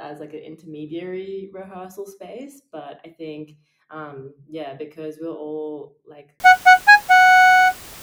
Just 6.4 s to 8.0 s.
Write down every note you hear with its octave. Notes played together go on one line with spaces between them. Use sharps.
F#5
F#5
G#5
F#5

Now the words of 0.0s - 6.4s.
as like an intermediary rehearsal space. But I think, um, yeah, because we're all like